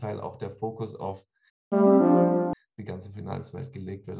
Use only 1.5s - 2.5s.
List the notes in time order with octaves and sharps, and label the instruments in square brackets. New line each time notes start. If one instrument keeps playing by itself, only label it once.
[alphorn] G3 [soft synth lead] A3
[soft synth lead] C4
[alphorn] F3 [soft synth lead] D4